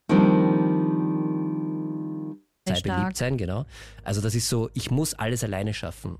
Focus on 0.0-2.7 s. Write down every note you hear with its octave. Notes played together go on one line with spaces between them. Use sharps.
D#3 F3 G3 A#3 C4 D4